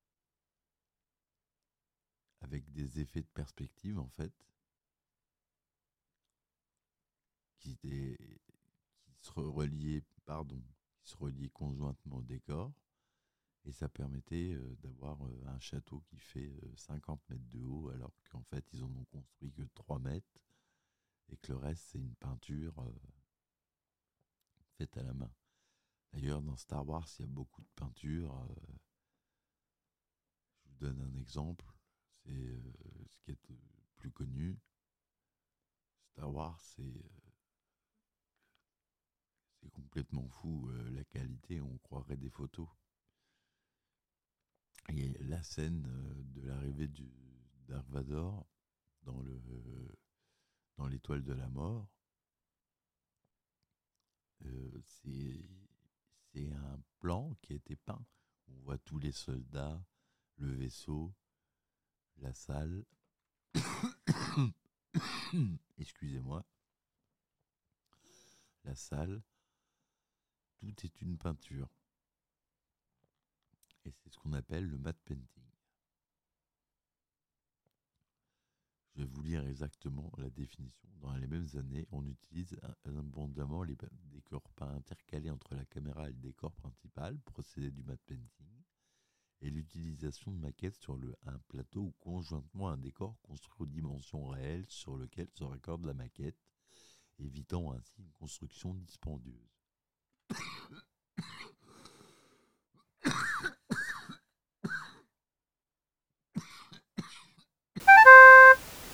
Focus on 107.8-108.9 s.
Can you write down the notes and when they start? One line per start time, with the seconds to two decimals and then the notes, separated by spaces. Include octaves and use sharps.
107.88 G5
107.97 A5
108.05 C5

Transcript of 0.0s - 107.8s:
avec des effets de perspective en fait, qui, qui se reliaient, pardon, qui se reliaient conjointement au décor, et ça permettait euh, d'avoir euh, un château qui fait 50 euh, mètres de haut, alors qu'en fait ils en ont construit que 3 mètres, et que le reste c'est une peinture à la main. D'ailleurs, dans Star Wars, il y a beaucoup de peintures. Je vous donne un exemple. C'est euh, ce qui est plus connu. Star Wars, c'est euh, c'est complètement fou. la qualité, on croirait des photos. Et la scène de l'arrivée du Dark Vador dans le dans l'étoile de la mort, euh, c'est un plan qui a été peint. On voit tous les soldats, le vaisseau, la salle. Excusez-moi. La salle. Tout est une peinture. Et c'est ce qu'on appelle le matte painting. Je vais vous lire exactement la définition. Dans les mêmes années, on utilise abondamment les décors peints intercalés entre la caméra et le décor principal, procédé du matte painting, et l'utilisation de maquettes sur le, un plateau ou conjointement un décor construit aux dimensions réelles sur lequel se raccorde la maquette, évitant ainsi une construction dispendieuse.